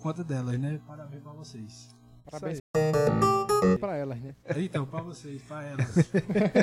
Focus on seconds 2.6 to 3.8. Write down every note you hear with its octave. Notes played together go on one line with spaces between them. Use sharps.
D#3
D3
A1
G4
G#4
F#2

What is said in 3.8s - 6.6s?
pra elas, né? Então, pra vocês, pra elas.